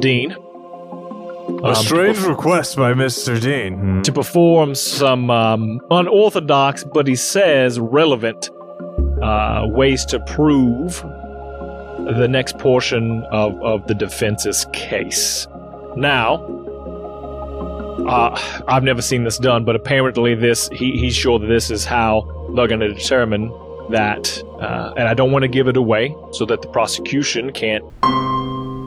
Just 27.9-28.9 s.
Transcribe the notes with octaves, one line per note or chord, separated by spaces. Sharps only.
G#2 C3 B3 C6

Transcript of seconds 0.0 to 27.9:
Dean." A um, strange request by Mr. Dean. Hmm. to perform some um, unorthodox, but he says relevant uh, ways to prove the next portion of, of the defense's case. Now, uh, I've never seen this done, but apparently this he, he's sure that this is how they're going to determine that, uh, and I don't want to give it away so that the prosecution can't